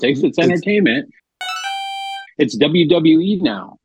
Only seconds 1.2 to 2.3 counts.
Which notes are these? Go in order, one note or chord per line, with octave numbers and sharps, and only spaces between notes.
F#5
E6
F#6
G5